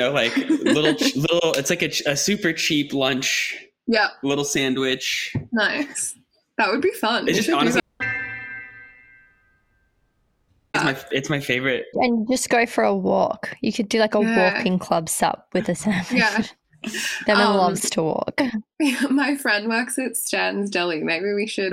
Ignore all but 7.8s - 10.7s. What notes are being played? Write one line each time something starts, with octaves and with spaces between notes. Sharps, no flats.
G6 A6 B6 C7 D7 E7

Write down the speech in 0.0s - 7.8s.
know like little little. It's like a, a super cheap lunch. Yeah. Little sandwich. Nice. That would be fun. It's just honestly,